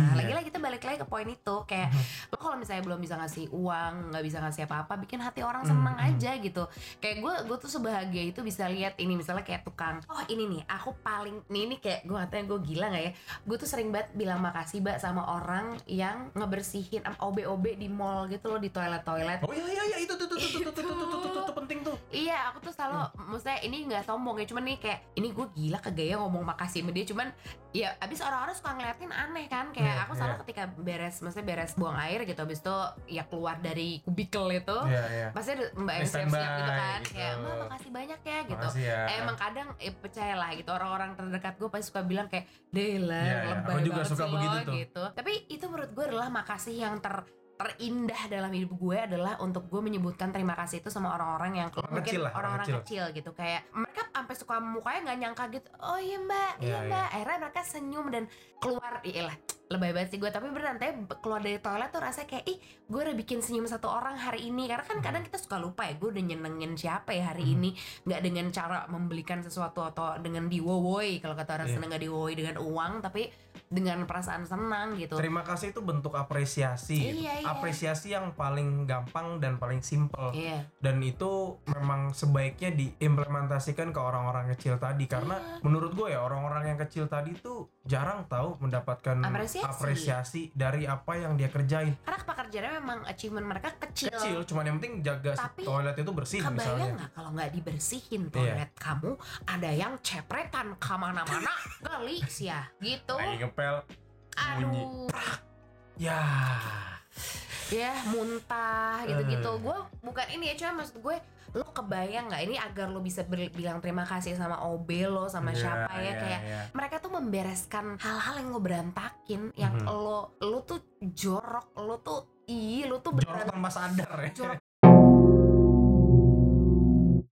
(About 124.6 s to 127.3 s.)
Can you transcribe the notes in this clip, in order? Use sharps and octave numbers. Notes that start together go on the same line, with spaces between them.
C2 B2 F3